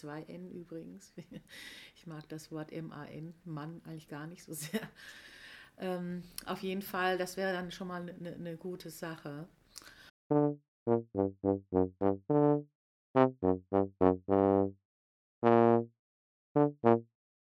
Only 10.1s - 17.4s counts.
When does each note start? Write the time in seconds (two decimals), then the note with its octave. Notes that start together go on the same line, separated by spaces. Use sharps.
10.30 D3
10.87 A#2
11.16 G2
11.44 G2
11.73 F#2
12.01 G2
12.30 D3
13.16 C3
13.43 F#2
13.72 G2
14.01 F#2
14.29 G2
15.43 A#2
16.56 D3
16.84 A#2